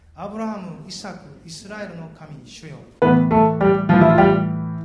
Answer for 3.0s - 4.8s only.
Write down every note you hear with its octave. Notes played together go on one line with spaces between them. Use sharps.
A2 E3 B3 B4
A3 A4
G3 G4
A2 E3 F3 F4
E4
F4
G3 G4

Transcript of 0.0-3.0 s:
アブラハム、イサク、イスラエルの神、主よ